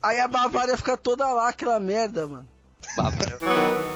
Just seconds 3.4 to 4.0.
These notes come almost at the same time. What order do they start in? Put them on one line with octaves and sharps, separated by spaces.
E3 F#3 B3 D#3